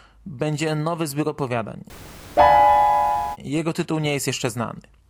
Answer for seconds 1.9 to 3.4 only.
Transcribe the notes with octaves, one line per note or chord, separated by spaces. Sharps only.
D5 F5 F#5 G#5 A5 B5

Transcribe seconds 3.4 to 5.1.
Jego tytuł nie jest jeszcze znany.